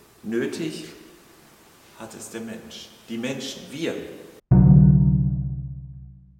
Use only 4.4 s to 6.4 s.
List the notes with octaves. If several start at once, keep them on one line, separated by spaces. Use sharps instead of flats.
C2 D3 F#3